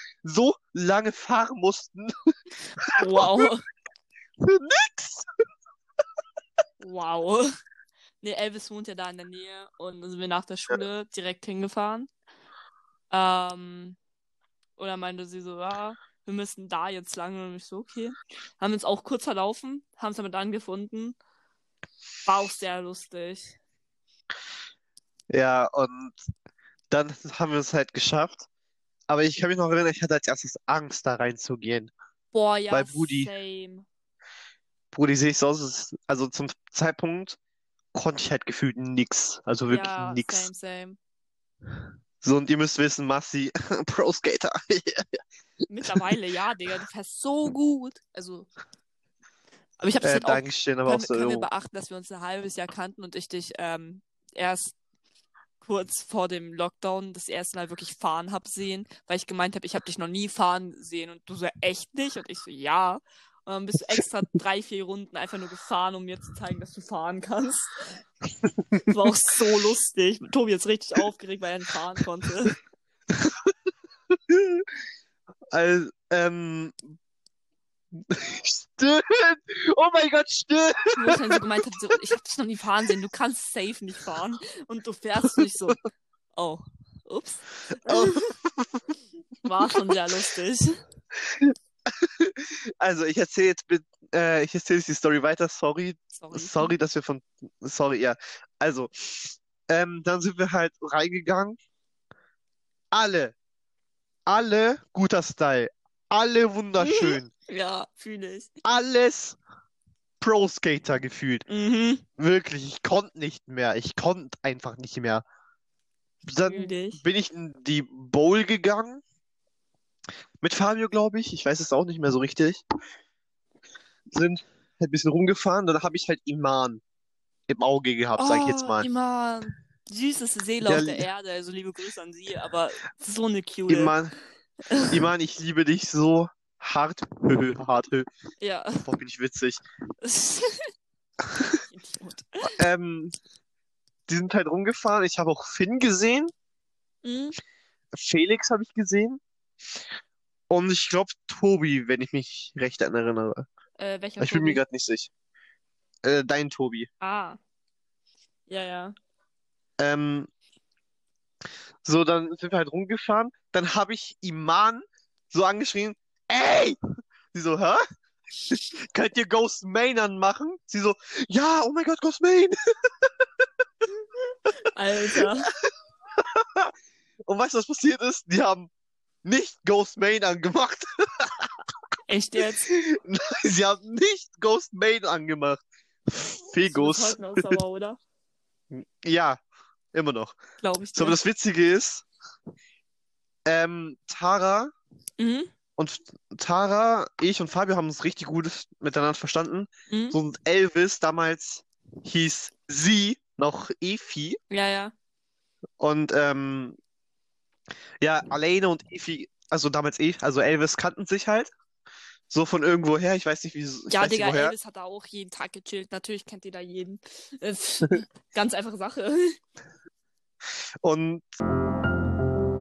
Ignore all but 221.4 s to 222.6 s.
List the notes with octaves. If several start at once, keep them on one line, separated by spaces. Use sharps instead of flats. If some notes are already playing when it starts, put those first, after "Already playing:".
Already playing: F1 F2
C3
G3
F2 F6
F1
C3
G3